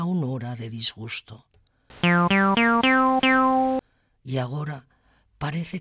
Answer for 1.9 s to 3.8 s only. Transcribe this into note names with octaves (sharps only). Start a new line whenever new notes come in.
F3
G3
A#3
C4
C4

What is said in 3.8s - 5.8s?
y ahora parece